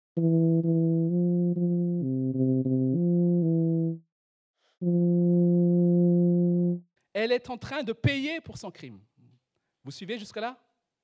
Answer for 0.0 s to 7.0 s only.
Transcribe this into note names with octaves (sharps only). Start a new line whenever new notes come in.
E3
E3
F3
F3
C3
C3
C3
F3
E3
F3